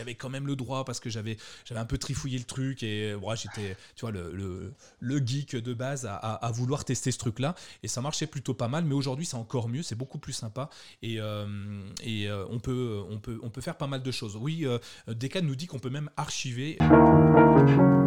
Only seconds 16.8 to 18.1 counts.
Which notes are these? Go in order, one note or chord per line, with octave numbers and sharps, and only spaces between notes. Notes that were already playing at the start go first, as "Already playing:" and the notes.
Already playing: D#2
D#3 A#3 E4 A#4
D#2
D#3 A#3 E4 A#4
C#3
F#3 C#4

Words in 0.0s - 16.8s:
avais quand même le droit parce que j'avais un peu trifouillé le truc et voilà j'étais tu vois le, le, geek de base à, vouloir tester ce truc là et ça marchait plutôt pas mal. Mais aujourd'hui c'est encore mieux, c'est beaucoup plus sympa et euh, euh, et euh, on, peut, on, peut, on peut faire pas mal de choses. Oui, euh, Decad nous dit qu'on peut même archiver.